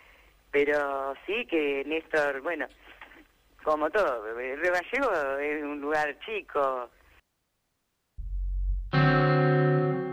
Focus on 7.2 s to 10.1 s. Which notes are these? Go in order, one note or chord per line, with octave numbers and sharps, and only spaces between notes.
F#1
D3 F#3 C4